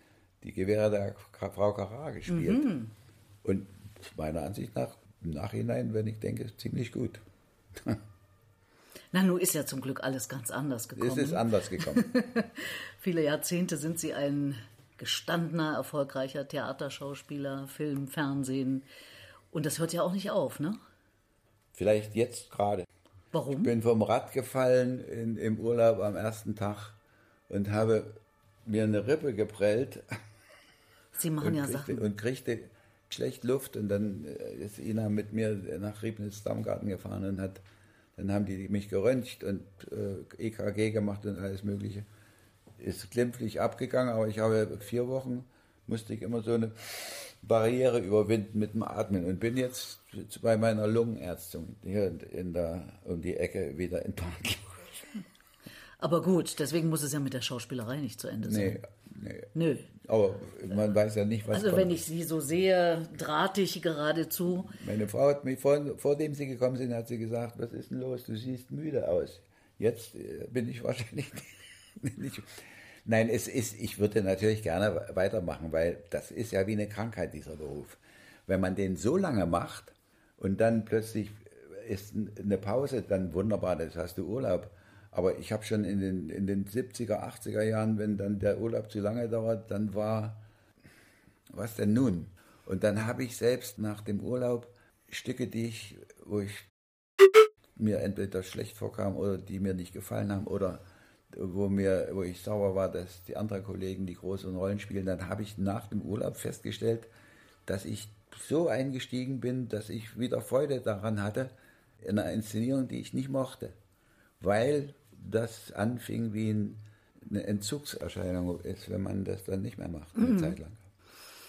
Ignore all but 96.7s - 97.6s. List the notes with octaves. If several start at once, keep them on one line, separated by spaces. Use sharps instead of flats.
G4
A4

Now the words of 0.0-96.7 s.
die Gewehre der Frau Kara gespielt. Mhm. Und meiner Ansicht nach, im Nachhinein, wenn ich denke, ziemlich gut. Na, nun ist ja zum Glück alles ganz anders gekommen. Es ist anders gekommen. Viele Jahrzehnte sind Sie ein gestandener, erfolgreicher Theaterschauspieler, Film, Fernsehen. Und das hört ja auch nicht auf, ne? Vielleicht jetzt gerade. Warum? Ich bin vom Rad gefallen in, im Urlaub am ersten Tag und habe mir eine Rippe geprellt. Sie machen ja kriegte, Sachen. Und kriegte schlecht Luft und dann äh, ist Ina mit mir nach Riebnitz Dammgarten gefahren und hat, dann haben die mich geröntgt und äh, EKG gemacht und alles mögliche ist glimpflich abgegangen, aber ich habe vier Wochen, musste ich immer so eine Barriere überwinden mit dem Atmen und bin jetzt bei meiner Lungenärztin hier in der, um die Ecke wieder in Behandlung. Aber gut, deswegen muss es ja mit der Schauspielerei nicht zu Ende sein. Nee, nee. Nö. Aber man weiß ja nicht, was Also kommt. wenn ich Sie so sehe, drahtig geradezu. Meine Frau hat mich, vor, vor dem Sie gekommen sind, hat sie gesagt, was ist denn los? Du siehst müde aus. Jetzt äh, bin ich wahrscheinlich nicht. Nein, es ist, ich würde natürlich gerne weitermachen, weil das ist ja wie eine Krankheit, dieser Beruf. Wenn man den so lange macht und dann plötzlich ist eine Pause, dann wunderbar, das hast du Urlaub. Aber ich habe schon in den, in den 70er, 80er Jahren, wenn dann der Urlaub zu lange dauert, dann war, was denn nun? Und dann habe ich selbst nach dem Urlaub Stücke, die ich, wo ich